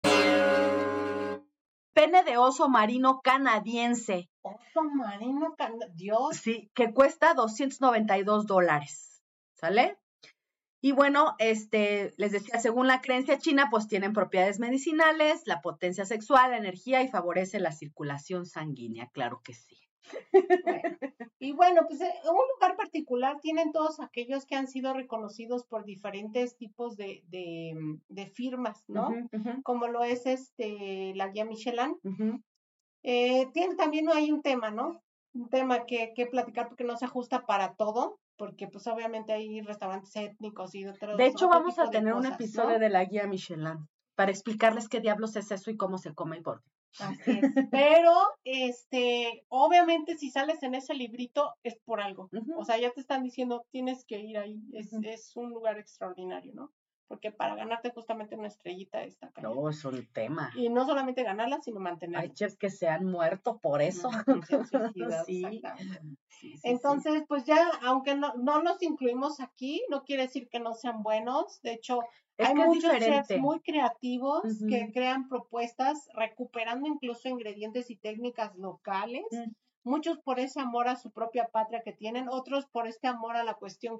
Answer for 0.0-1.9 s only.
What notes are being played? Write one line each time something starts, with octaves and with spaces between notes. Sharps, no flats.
G2 G#3 C#4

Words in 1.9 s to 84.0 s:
pene de oso marino canadiense. Oso marino canadiense, Dios. Sí, que cuesta 292 dólares. ¿Sale? Y bueno, este, les decía, según la creencia china, pues tienen propiedades medicinales, la potencia sexual, la energía y favorece la circulación sanguínea, claro que sí. y bueno, pues eh, un lugar particular tienen todos aquellos que han sido reconocidos por diferentes tipos de, de, firmas, ¿no? Como lo es este la guía Michelin. Eh, tiene también hay un tema, ¿no? Un tema que, que platicar porque no se ajusta para todo, porque pues obviamente hay restaurantes étnicos y otros. De hecho, otro vamos a tener un episodio de la guía Michelin para explicarles qué diablos es eso y cómo se come y por qué. Así es. Pero, este, obviamente si sales en ese librito es por algo. O sea, ya te están diciendo, tienes que ir ahí. Es, es un lugar extraordinario, ¿no? Porque para ganarte justamente una estrellita está cañón. No, es un tema. Y no solamente ganarla, sino mantenerla. Hay chefs que se han muerto por eso. Sí. Sí, sí. Entonces, pues ya, aunque no, no los incluimos aquí, no quiere decir que no sean buenos. De hecho, es hay muchos chefs muy creativos que crean propuestas recuperando incluso ingredientes y técnicas locales. Muchos por ese amor a su propia patria que tienen, otros por este amor a la cuestión